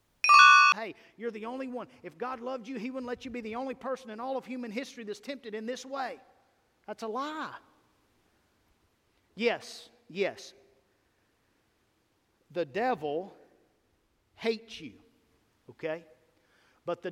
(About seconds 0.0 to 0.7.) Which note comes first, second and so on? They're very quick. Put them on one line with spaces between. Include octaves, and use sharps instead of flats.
D#7 D6 C#6 F#6